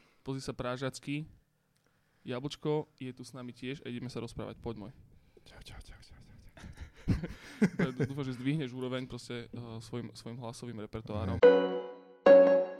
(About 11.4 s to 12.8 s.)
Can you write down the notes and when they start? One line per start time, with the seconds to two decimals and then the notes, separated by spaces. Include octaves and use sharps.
11.42 F#3 C#4 B4
12.26 F#3 C#5
12.29 C#4
12.47 C#5